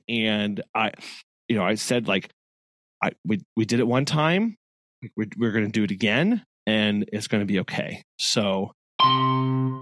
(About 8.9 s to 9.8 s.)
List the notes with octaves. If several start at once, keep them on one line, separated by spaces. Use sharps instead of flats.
C3 C6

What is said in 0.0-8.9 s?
And i you know i said like i we we did it one time. We're, we're going to do it again and it's going to be okay. So